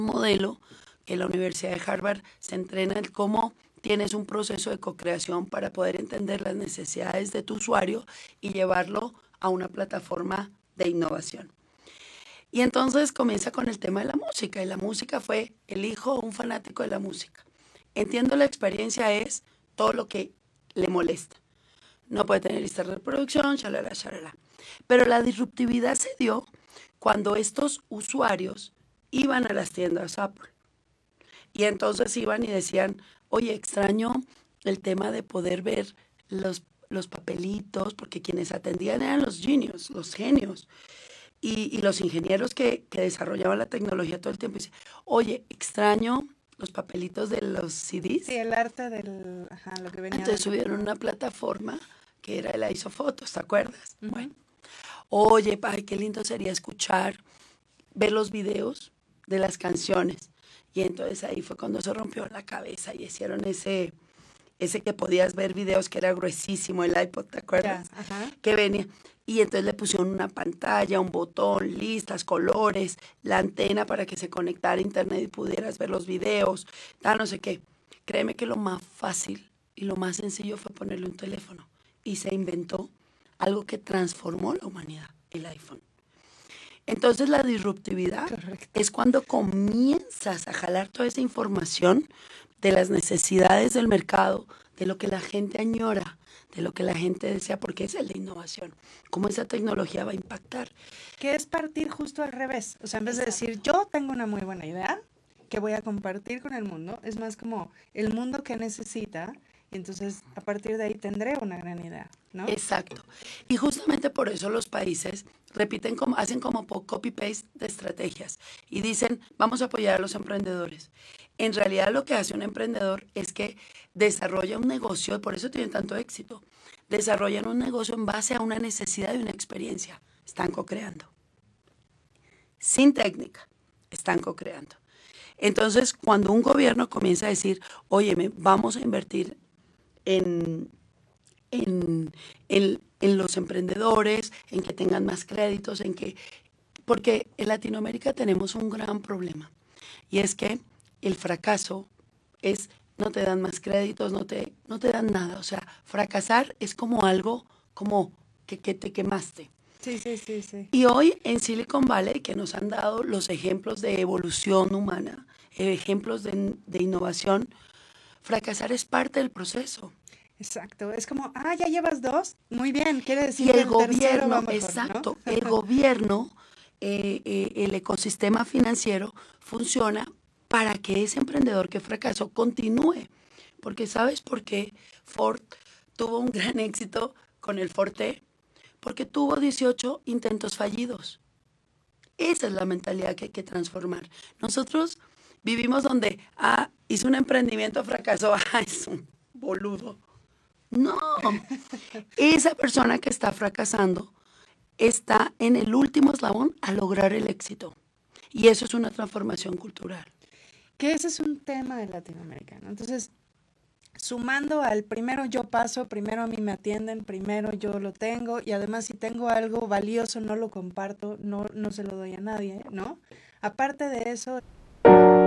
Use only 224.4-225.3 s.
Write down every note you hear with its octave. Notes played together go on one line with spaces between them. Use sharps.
F#3 D4 F#4 A#4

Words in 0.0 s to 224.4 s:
modelo que la Universidad de Harvard se entrena en cómo tienes un proceso de co-creación para poder entender las necesidades de tu usuario y llevarlo a una plataforma de innovación. Y entonces comienza con el tema de la música. Y la música fue el hijo un fanático de la música. Entiendo la experiencia es todo lo que le molesta. No puede tener lista de reproducción, shalala, shalala. Pero la disruptividad se dio cuando estos usuarios iban a las tiendas Apple. Y entonces iban y decían, oye, extraño el tema de poder ver los, los papelitos, porque quienes atendían eran los genios, los genios. Y, los ingenieros que, desarrollaban la tecnología todo el tiempo. Dicen, oye, extraño los papelitos de los CDs. Sí, el arte del, ajá, lo que venía. Entonces subieron una plataforma que era el isofotos, ¿te acuerdas? Bueno. Oye, ay, qué lindo sería escuchar, ver los videos de las canciones. Y entonces ahí fue cuando se rompió la cabeza y hicieron ese, ese que podías ver videos que era gruesísimo, el iPod, ¿te acuerdas? Que venía. Y entonces le pusieron una pantalla, un botón, listas, colores, la antena para que se conectara a internet y pudieras ver los videos, tal, no sé qué. Créeme que lo más fácil y lo más sencillo fue ponerle un teléfono. Y se inventó algo que transformó la humanidad, el iPhone. Entonces la disruptividad es cuando comienzas a jalar toda esa información de las necesidades del mercado, de lo que la gente añora, de lo que la gente desea, porque es el de innovación, cómo esa tecnología va a impactar. Que es partir justo al revés, o sea, en vez de decir yo tengo una muy buena idea que voy a compartir con el mundo, es más como el mundo que necesita y entonces a partir de ahí tendré una gran idea, ¿no? Exacto. Y justamente por eso los países repiten como, hacen como copy-paste de estrategias y dicen, vamos a apoyar a los emprendedores. En realidad lo que hace un emprendedor es que desarrolla un negocio, por eso tienen tanto éxito, desarrollan un negocio en base a una necesidad y una experiencia. Están co-creando. Sin técnica, están co-creando. Entonces, cuando un gobierno comienza a decir, oye, vamos a invertir en, en, en, los emprendedores, en que tengan más créditos, en que... Porque en Latinoamérica tenemos un gran problema y es que el fracaso es no te dan más créditos, no te, no te dan nada. O sea, fracasar es como algo como que, que te quemaste. Sí, sí, sí, sí. Y hoy en Silicon Valley, que nos han dado los ejemplos de evolución humana, ejemplos de, de innovación, fracasar es parte del proceso. Exacto, es como, ah, ya llevas dos, muy bien, quiere decir y el gobierno, exacto, el gobierno eh, eh, el ecosistema financiero funciona para que ese emprendedor que fracasó continúe. Porque ¿sabes por qué Ford tuvo un gran éxito con el Forte? Porque tuvo 18 intentos fallidos. Esa es la mentalidad que hay que transformar. Nosotros vivimos donde, ah, hizo un emprendimiento, fracasó, ah, es un boludo. No, esa persona que está fracasando está en el último eslabón a lograr el éxito. Y eso es una transformación cultural. Que ese es un tema de latinoamericano. Entonces, sumando al primero yo paso, primero a mí me atienden, primero yo lo tengo y además si tengo algo valioso no lo comparto, no, no se lo doy a nadie, ¿no? Aparte de eso